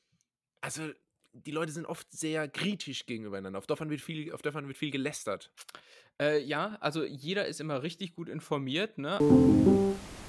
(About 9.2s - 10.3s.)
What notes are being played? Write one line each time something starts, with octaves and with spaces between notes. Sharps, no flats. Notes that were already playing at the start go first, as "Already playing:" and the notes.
Already playing: D3
F1 C4
G#2
G3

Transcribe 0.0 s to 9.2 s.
Also, die Leute sind oft sehr kritisch gegenübereinander. Auf Dörfern wird viel, auf Dörfern wird viel gelästert. Äh, ja, also jeder ist immer richtig gut informiert, ne?